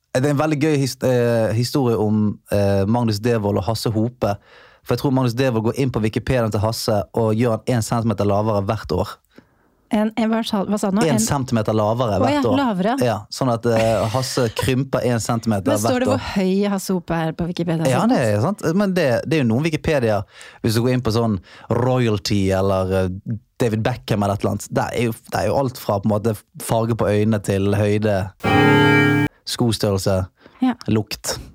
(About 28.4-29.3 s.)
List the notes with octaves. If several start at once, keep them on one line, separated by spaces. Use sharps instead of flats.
A2 D3 F#3 A#3 C4 G#4 G5